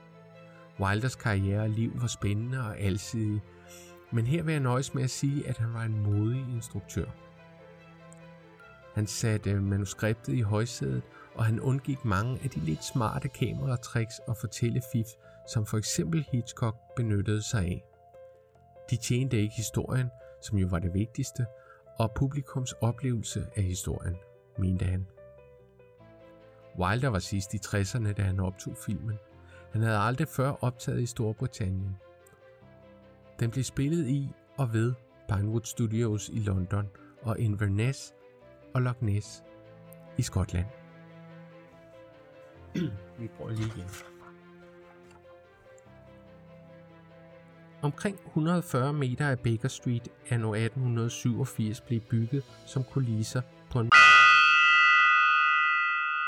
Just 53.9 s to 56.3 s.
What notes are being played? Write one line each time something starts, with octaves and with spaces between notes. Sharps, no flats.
D#6 F6 F#6 B6 D#7 E7